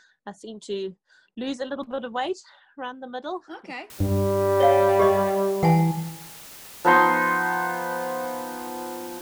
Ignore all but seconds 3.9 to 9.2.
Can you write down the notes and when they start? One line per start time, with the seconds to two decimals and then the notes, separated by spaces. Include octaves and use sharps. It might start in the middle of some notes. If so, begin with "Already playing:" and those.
4.00 G2 G3
4.60 C#5 F5
4.99 G4 D#5
5.63 E3 F#5 G#5 A5
6.85 F3 B3 D#4 C6